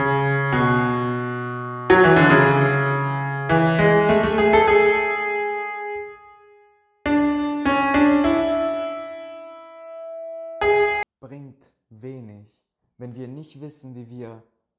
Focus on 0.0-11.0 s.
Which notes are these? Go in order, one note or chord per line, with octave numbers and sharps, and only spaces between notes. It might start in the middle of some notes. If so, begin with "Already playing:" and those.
Already playing: C#3
B2
F#3
E3
D3
C#3
E3
G#3
A3
A3
G#4
A4
G#4
D4
C#4
D4
E4
G#4